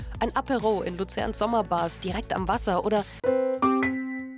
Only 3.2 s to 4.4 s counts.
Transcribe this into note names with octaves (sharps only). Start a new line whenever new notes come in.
C4 B4
C4 G4 D6
B6